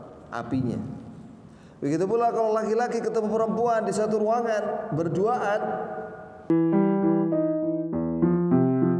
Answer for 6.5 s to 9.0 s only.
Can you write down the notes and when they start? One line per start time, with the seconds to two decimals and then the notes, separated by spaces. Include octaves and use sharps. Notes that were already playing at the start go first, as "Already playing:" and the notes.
Already playing: E3
6.72 G3
7.02 E3
7.32 D#4
7.62 E3
7.93 E2
8.22 F3
8.51 C3
8.82 F3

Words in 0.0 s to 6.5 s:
apinya. Begitu pula kalau laki-laki ketemu perempuan di satu ruangan berduaan,